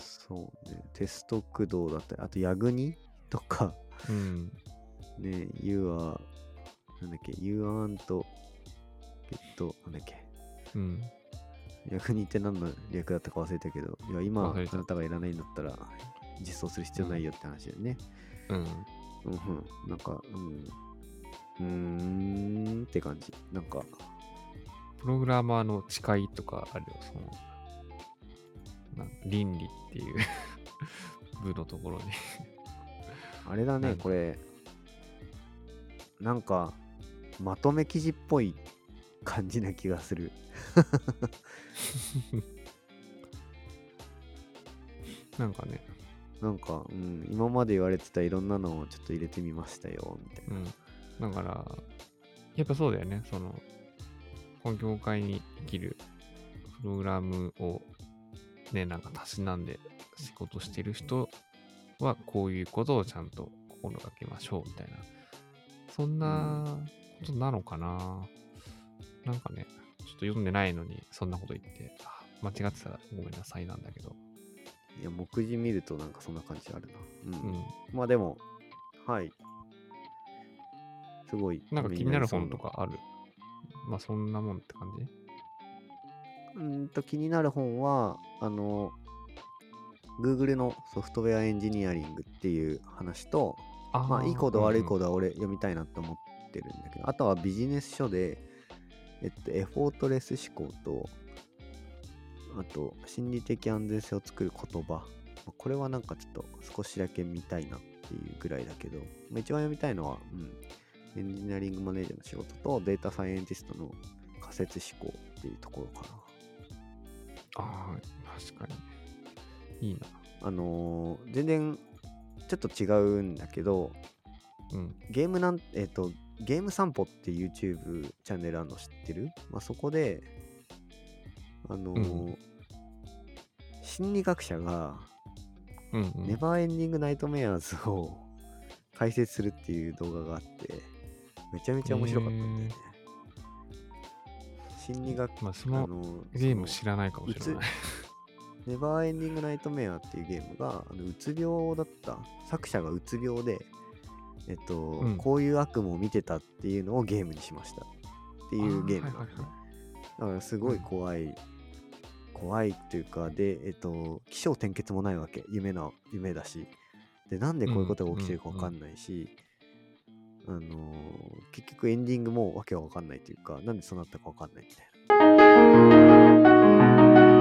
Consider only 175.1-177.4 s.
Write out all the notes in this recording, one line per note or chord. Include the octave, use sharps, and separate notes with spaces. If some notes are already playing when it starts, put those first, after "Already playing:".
Already playing: G#4
D#4
G#4
A#3
A#2
D#4
G#4
D#4
F#4
G#3
B2
D#4
F#4